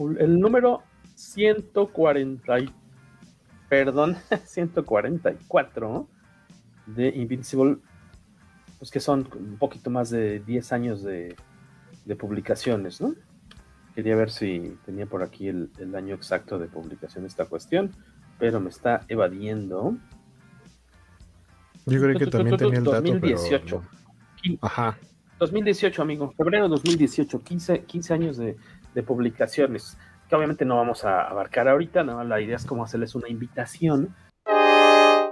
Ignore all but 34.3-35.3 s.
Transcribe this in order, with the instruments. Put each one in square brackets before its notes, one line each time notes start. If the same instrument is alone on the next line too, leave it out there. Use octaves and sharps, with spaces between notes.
[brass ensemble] D4 G4 G#4 C5 D#5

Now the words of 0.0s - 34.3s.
el, número 140 perdón 144 de Invincible pues que son un poquito más de 10 años de, de publicaciones, ¿no? Quería ver si tenía por aquí el, año exacto de publicación de esta cuestión, pero me está evadiendo. Yo creo que también tenía el dato, 2018. Ajá. 2018, amigo. Febrero 2018. 15, 15 años de, publicaciones. Que obviamente no vamos a abarcar ahorita. Nada la idea es como hacerles una invitación